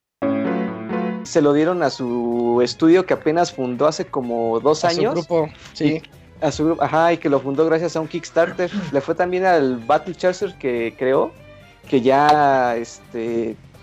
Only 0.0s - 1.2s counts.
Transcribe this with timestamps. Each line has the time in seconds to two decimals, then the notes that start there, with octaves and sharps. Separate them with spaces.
0.22 A2 C#4
0.45 F#3 A3 F4 B4
0.67 A2
0.89 F#3 A3 F4 B4